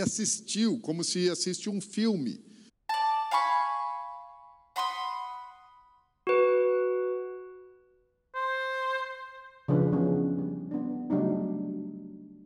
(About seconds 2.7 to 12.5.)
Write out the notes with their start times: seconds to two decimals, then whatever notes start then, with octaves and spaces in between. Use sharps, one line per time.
2.89 D5 A5
3.31 F5 G#5 B5 C#6
4.76 F#5 B5 C6 D#6
6.27 F#4 B4
8.35 C5
9.68 C#3 F3 D4 B4
9.92 E3 F3 B3 C#4 G#4
10.38 G3
10.71 B3 D4
11.10 C#3 F#3 G3 A3 D4 D#4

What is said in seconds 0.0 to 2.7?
assistiu como se assiste um filme,